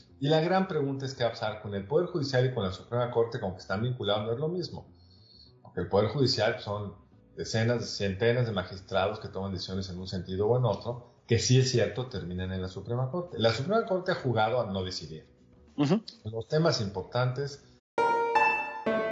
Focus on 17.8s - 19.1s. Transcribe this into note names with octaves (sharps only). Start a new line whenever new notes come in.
A#4
A5
A3